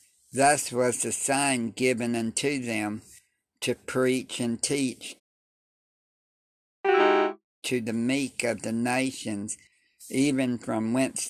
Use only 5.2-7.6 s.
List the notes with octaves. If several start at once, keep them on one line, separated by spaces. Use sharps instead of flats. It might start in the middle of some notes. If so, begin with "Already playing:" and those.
G#3 D#4 E4 F#4 G4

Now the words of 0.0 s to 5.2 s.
Thus was the sign given unto them to preach and teach